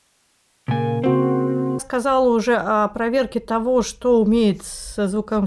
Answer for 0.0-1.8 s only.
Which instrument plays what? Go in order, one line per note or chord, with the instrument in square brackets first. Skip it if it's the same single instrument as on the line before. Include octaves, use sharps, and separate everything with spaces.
[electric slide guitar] A#2 G#5 [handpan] C#3 A#3
[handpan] C#3 F#4 C5 [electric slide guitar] C4